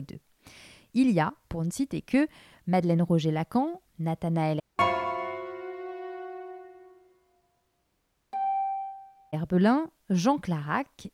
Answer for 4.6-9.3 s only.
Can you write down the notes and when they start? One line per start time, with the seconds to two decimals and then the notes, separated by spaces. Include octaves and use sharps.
4.79 F4 F#4 C5 E5 F5 B5 C#6
8.33 G5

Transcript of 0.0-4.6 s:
d'eux. Il y a, pour ne citer que, Madeleine Roger-Lacan, Nathanaël